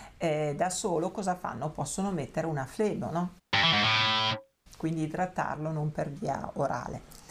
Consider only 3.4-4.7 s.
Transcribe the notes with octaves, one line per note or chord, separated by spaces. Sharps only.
G2
E3
G#2
A2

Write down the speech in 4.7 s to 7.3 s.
quindi idratarlo non per via orale.